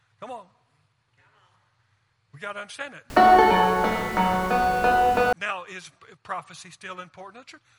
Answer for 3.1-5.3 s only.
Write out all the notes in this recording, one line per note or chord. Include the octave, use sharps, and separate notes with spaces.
A3 F#4
A4
F#3
A3
F#3
B3
B3
B3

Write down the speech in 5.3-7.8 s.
Now, is prophecy still important to the church?